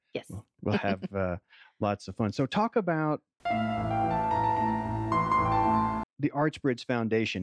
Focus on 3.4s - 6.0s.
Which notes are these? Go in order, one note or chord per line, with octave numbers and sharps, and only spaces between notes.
F5
A2 E5
F5
A1
G5
E3
A5
A1 A#5
A5
A2 A#5
A1
E3 C6
C6
A1
G5
A5
A2